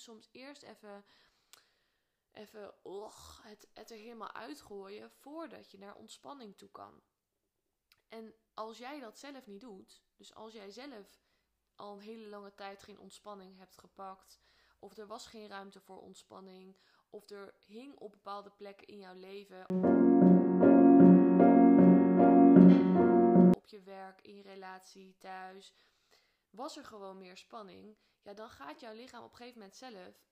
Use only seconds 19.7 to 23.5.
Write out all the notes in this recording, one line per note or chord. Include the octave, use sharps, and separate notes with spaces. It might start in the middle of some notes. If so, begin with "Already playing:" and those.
Already playing: F#3
A#3 C#4 F4
F#3
A#3 C#4 F4
F#3
A#3 C#4 F4
F#3
A#3 C#4 F4
F#3
A#3 F4
F#3